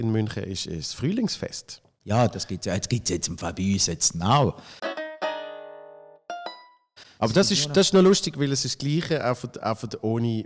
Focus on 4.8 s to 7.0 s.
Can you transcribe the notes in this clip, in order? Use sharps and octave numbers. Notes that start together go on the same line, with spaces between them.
B3 C#4 E4 F#4 E5
D#4
D#3 D4 G#4 D#5 A#5
F5
B5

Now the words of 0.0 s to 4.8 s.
in München ist, ist das Frühlingsfest. Ja, das gibt es ja, jetzt, gibt's jetzt im Fall bei uns jetzt now.